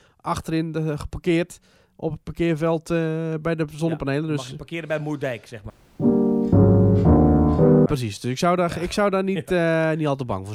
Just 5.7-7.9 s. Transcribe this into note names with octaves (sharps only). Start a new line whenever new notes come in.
D3 G3 A#3
G#1 F#2 C#3 F3 G#3
F1 D#2 D3 F3
D#3 G3 B3